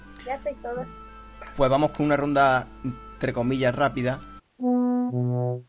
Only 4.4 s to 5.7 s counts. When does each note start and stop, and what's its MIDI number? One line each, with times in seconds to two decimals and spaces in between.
4.61 5.06 59
5.11 5.54 47